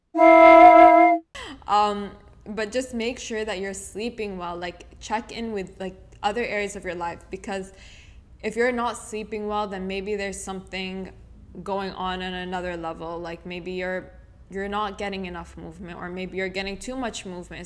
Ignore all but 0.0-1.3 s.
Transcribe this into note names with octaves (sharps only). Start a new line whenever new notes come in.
E4 F5